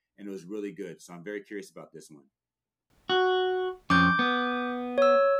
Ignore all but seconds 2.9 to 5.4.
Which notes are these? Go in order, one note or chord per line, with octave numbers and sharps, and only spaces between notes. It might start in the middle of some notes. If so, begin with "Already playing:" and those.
F#4
F2 C#4 D6 G6
B3
C#5 E6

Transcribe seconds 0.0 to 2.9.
and it was really good. So I'm very curious about this one.